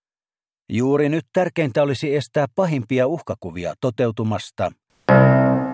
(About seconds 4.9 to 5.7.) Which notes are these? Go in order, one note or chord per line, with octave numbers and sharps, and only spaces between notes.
C2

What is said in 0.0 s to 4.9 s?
Juuri nyt tärkeintä olisi estää pahimpia uhkakuvia toteutumasta